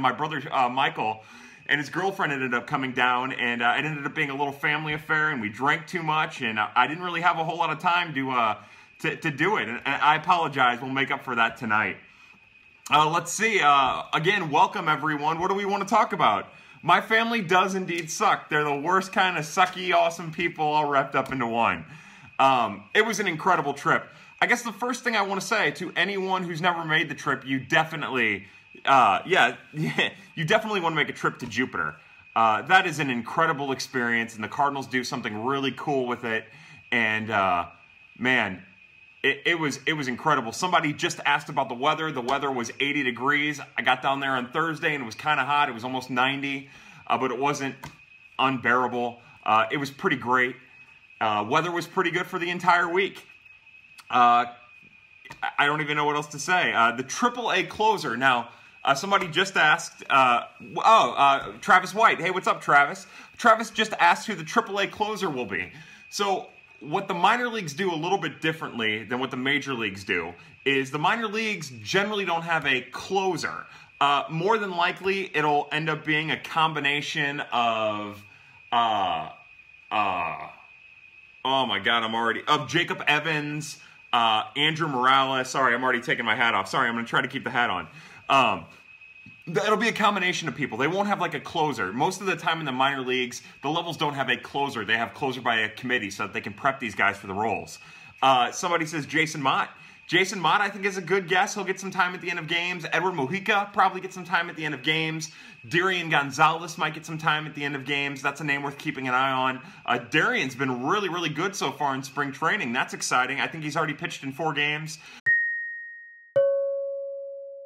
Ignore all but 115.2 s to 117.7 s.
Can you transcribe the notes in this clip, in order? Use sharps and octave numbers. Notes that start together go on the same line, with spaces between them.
A#6
C#5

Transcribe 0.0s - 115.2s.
My brother uh, Michael and his girlfriend ended up coming down, and uh, it ended up being a little family affair, and we drank too much, and I didn't really have a whole lot of time to uh, to, to do it. And I apologize. We'll make up for that tonight. Uh, let's see. Uh, again, welcome everyone. What do we want to talk about? My family does indeed suck. They're the worst kind of sucky, awesome people all wrapped up into one. Um, it was an incredible trip. I guess the first thing I want to say to anyone who's never made the trip, you definitely, uh, yeah, you definitely want to make a trip to Jupiter. Uh, that is an incredible experience, and the Cardinals do something really cool with it. And uh, man, it, it, was it was incredible. Somebody just asked about the weather. The weather was 80 degrees. I got down there on Thursday, and it was kind of hot. It was almost 90, uh, but it wasn't unbearable. Uh, it was pretty great. Uh, weather was pretty good for the entire week. I don't even know what else to say. Uh, the AAA closer. Now, uh, somebody just asked. Uh, oh, uh, Travis White. Hey, what's up, Travis? Travis just asked who the AAA closer will be. So, what the minor leagues do a little bit differently than what the major leagues do is the minor leagues generally don't have a closer. Uh, more than likely, it'll end up being a combination of. Uh, uh, oh my God, I'm already. Of Jacob Evans, uh, Andrew Morales. Sorry, I'm already taking my hat off. Sorry, I'm going to try to keep the hat on. Um, it'll be a combination of people. They won't have like a closer. Most of the time in the minor leagues, the levels don't have a closer. They have closer by a committee so that they can prep these guys for the roles. Uh, somebody says Jason Mott. Jason Mott, I think, is a good guess. He'll get some time at the end of games. Edward Mojica probably get some time at the end of games. Darian Gonzalez might get some time at the end of games. That's a name worth keeping an eye on. Uh, Darian's been really, really good so far in spring training. That's exciting. I think he's already pitched in four games.